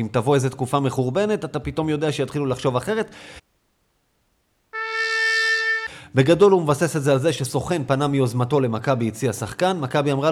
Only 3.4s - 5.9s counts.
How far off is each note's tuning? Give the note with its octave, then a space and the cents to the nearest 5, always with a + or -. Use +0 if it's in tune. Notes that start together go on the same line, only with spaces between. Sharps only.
A4 +25